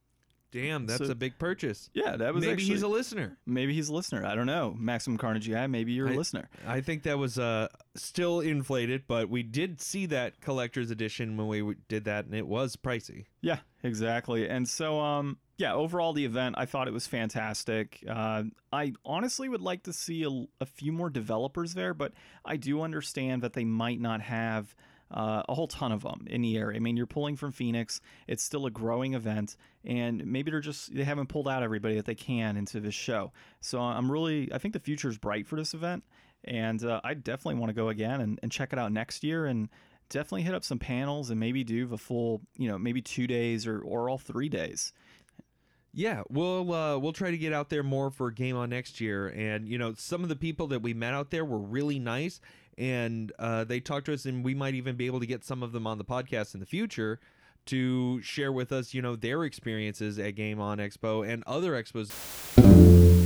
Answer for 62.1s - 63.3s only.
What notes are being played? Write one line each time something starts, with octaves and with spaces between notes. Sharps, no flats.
B2
G2
F2